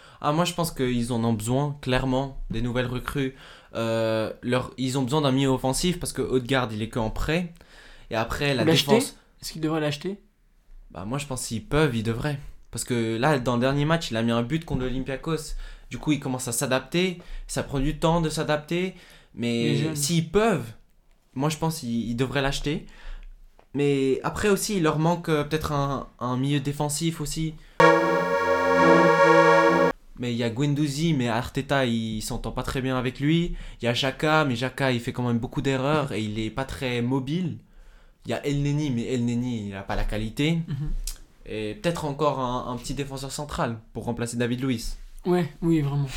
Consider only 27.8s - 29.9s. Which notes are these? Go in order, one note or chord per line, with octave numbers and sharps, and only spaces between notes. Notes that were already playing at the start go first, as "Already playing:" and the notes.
Already playing: E3 A#4 C#5
F2
F2
E3
E3
F2